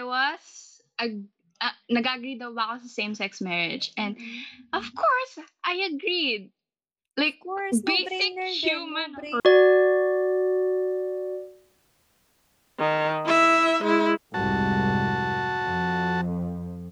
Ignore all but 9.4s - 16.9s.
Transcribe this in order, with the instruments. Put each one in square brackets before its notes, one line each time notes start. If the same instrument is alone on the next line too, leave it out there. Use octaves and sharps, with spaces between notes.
[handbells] F#4 D5
[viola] D#3
E4 E5
G#3 E4
[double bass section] C2 F2 G#2 [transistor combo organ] F#4 A5
[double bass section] F2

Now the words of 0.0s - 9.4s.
was, ag- ah, nag-agree daw ba ako sa same-sex marriage? And, of course, I agreed. Like, Of course, basic din, human no-brainer.